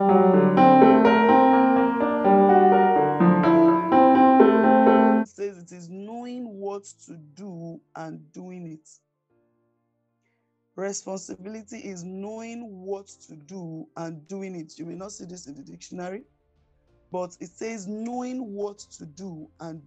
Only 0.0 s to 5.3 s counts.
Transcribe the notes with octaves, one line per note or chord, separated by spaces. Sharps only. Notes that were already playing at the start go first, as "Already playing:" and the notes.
Already playing: G3
F#3
D3
C4
A3
A#4
C4
A#3
A#3
D4
G3
F#4
A#4
D3
F3
E4
E4
C4
C4
A3
C4
A3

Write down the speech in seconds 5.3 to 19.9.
says it is knowing what to do and doing it. Responsibility is knowing what to do and doing it. You may not see this in the dictionary, but it says knowing what to do and